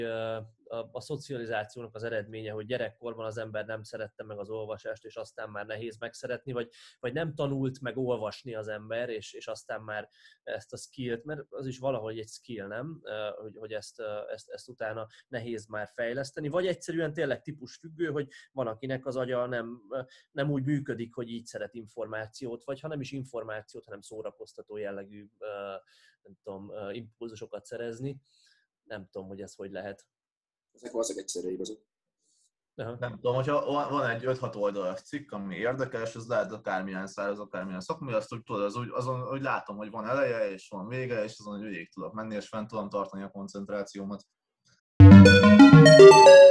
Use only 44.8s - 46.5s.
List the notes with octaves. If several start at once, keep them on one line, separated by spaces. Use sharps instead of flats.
G2
G3
B4
G#3
C#4
D#3
D#5
G4
A5
C#5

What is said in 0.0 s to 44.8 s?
eh, a, szocializációnak az eredménye, hogy gyerekkorban az ember nem szerette meg az olvasást, és aztán már nehéz megszeretni, vagy, vagy nem tanult meg olvasni az ember, és, és aztán már ezt a skillt, mert az is valahogy egy skill, nem? Hogy, hogy ezt, ezt, ezt utána nehéz már fejleszteni, vagy egyszerűen tényleg típus függő, hogy van, akinek az agya nem, nem úgy működik, hogy így szeret információt, vagy ha nem is információt, hanem szórakoztató jellegű, nem tudom, impulzusokat szerezni. Nem tudom, hogy ez hogy lehet. Ezek valószínűleg egyszerre igazok. Aha. Nem tudom, hogyha van van egy 5-6 oldalas cikk, ami érdekes, az lehet akármilyen száraz, akármilyen szakmai, azt úgy tudod, az úgy, azon, hogy látom, hogy van eleje, és van vége, és azon, hogy végig tudok menni, és fent tudom tartani a koncentrációmat.